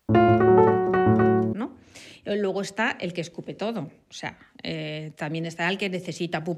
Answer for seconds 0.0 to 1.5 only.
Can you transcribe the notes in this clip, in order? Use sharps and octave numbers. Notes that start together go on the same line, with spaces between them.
A2
F4
A2
F#4
F#3
A4
F#3 F#4
F#3
F#4
A2
F#4
F#3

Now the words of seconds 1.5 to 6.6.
¿no? Luego está el que escupe todo, o sea, eh, también está el que necesita pu,